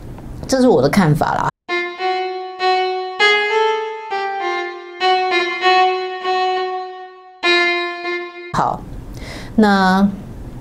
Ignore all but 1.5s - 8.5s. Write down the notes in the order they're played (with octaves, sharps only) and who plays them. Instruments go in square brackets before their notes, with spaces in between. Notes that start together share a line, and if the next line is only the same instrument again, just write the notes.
[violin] F4
F#4
F#4
G#4
A4
G4
F4
F#4
F4
F#4
F#4
F4
F4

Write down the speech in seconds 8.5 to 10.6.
哈，那